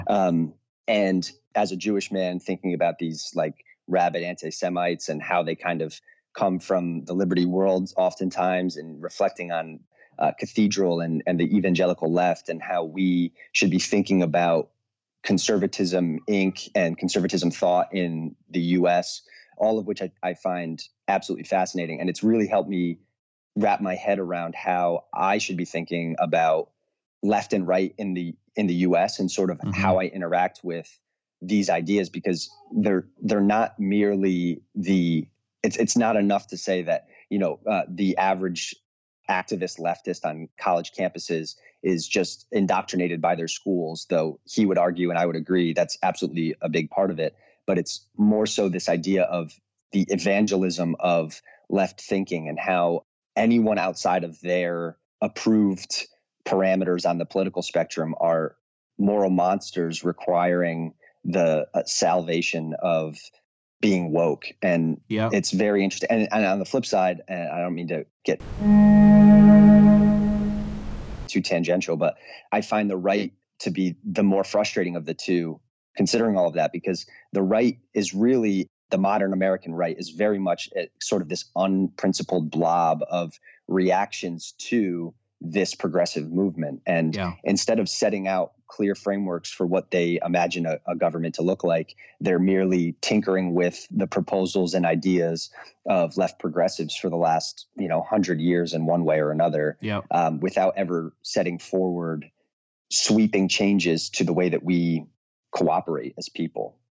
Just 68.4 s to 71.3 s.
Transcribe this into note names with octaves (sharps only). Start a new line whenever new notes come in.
D#3 G#3